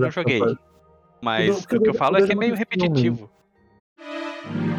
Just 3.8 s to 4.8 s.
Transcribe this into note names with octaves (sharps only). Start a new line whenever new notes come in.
D4 E4 D#5
G#2 D#3 F3 G3 A#3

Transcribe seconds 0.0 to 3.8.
do não joguei. Mas O que eu o falo dois é que é é meio repetitivo.